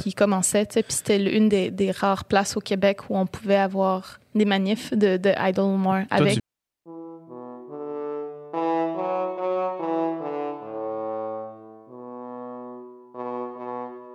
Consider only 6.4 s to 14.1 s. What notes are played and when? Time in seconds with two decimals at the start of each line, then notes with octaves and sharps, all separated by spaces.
6.86 E3
7.28 B2
7.69 D3
8.53 E3
8.95 F#3
9.37 F#3
9.79 E3
10.20 D3
10.62 A2
11.88 B2
13.14 B2
13.56 B2